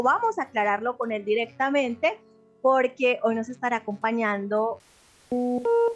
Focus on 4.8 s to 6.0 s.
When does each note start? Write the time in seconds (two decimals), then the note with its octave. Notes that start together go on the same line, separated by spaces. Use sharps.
5.32 B3
5.65 A#4